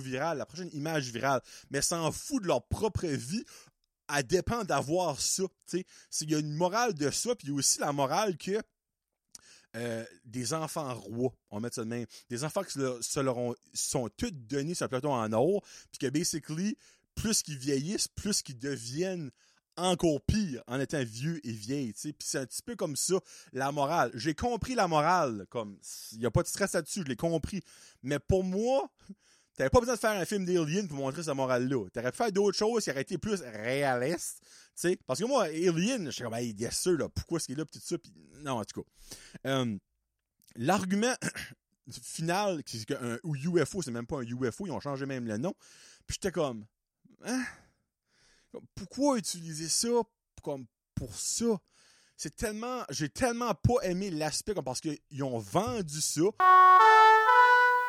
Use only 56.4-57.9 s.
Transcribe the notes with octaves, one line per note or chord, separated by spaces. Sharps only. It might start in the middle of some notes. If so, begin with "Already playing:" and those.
Already playing: F#4
A4
B4